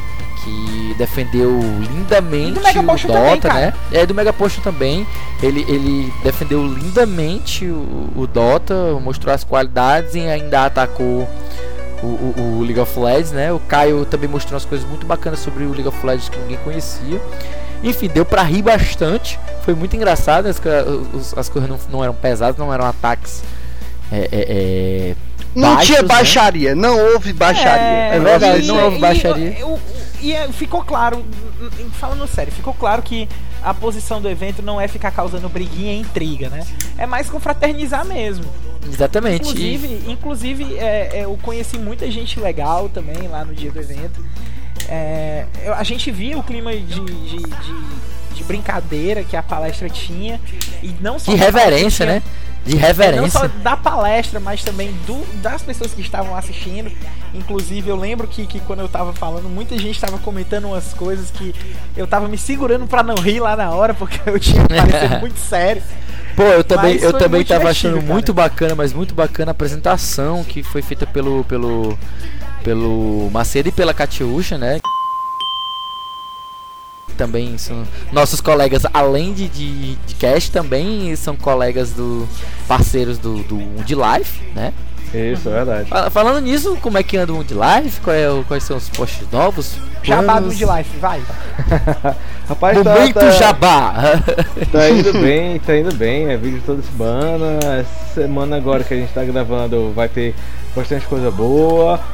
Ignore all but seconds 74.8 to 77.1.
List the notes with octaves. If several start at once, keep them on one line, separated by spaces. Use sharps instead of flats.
C6
G7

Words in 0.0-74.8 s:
que defendeu lindamente do o Dota, também, né? É do Mega Potion também. Ele, ele defendeu lindamente o, o Dota, mostrou as qualidades e ainda atacou o, o- o League of Legends, né? O Caio também mostrou umas coisas muito bacanas sobre o League of Legends que ninguém conhecia. Enfim, deu pra rir bastante. Foi muito engraçado. As, os- as coisas não, não eram pesadas, não eram ataques. É, é, é, Não baixos, tinha né? baixaria, não houve baixaria. É verdade, e- não houve baixaria. E, e é, ficou claro, falando sério, ficou claro que a posição do evento não é ficar causando briguinha e intriga, né? É mais confraternizar mesmo. Exatamente. E- Inclusive, inclusive é, é, eu conheci muita gente legal também lá no dia do evento. É, a gente via o clima de, de, de- de brincadeira que a palestra tinha. E não só de reverência, né? De não só reverência. da palestra, mas também do, das pessoas que estavam assistindo. Inclusive, eu lembro que, que quando eu tava falando, muita gente tava comentando umas coisas que eu tava me segurando pra não rir lá na hora, porque eu tinha parecido muito sério. Pô, eu também, Mas eu também tava achando cara. muito bacana, mas muito bacana a apresentação que foi feita pelo pelo pelo Macedo e pela Catiúcha, né?